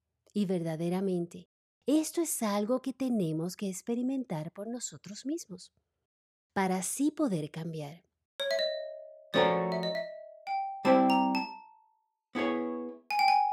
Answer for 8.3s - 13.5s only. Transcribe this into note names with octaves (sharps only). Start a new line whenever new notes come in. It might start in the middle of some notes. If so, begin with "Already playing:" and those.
C#5
E5
D#5
F3 A3 C#4 F#4 A#4 D5
E5
D#5
E5
G5
G3 C4 E4 G4 A5
A#5
A5
B3 E4 G#4 C#5
G#5
G5
G#5